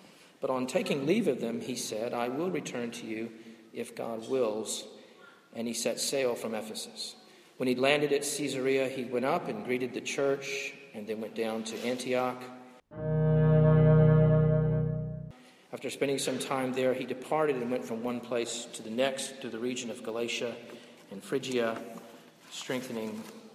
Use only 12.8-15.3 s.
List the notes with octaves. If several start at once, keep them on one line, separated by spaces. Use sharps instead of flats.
B1 D#3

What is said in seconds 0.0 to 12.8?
But on taking leave of them, he said, I will return to you if God wills. And he set sail from Ephesus. When he landed at Caesarea, he went up and greeted the church, and then went down to Antioch.